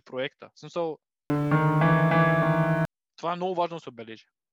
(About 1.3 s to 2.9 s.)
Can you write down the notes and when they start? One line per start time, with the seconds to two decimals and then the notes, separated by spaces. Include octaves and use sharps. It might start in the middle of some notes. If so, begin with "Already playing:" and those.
Already playing: D3
1.51 D#3
1.81 E3
2.11 E3
2.42 D#3